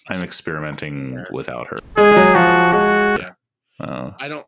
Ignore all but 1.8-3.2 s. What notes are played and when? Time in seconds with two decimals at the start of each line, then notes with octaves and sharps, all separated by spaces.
1.97 G#3 G#4
2.11 G#3
2.16 F#3
2.35 F3 F#4
2.72 G#3 F#4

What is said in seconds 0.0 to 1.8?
I'm experimenting without her.